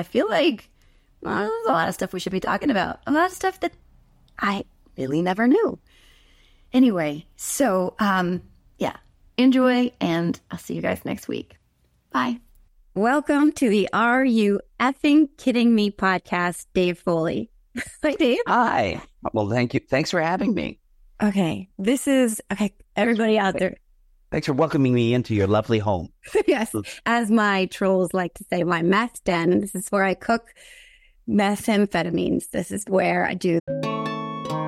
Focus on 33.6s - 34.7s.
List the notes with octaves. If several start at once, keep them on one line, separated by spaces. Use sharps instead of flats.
D#3 C4 C#5
A3 C#6
A5
D#3 C5 B5